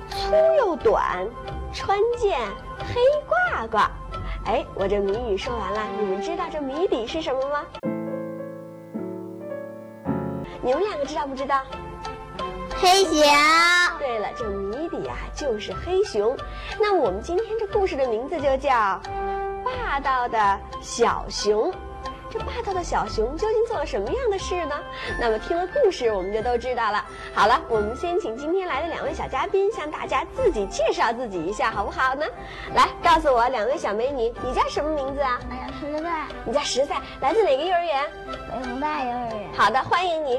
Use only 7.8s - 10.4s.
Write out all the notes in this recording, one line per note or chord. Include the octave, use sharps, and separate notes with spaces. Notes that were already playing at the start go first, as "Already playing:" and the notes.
A2 E3 A3 C5
C#5
C5
C#5
A2 F#3 A3
D5
C#5
F2 C#3 F#3 A3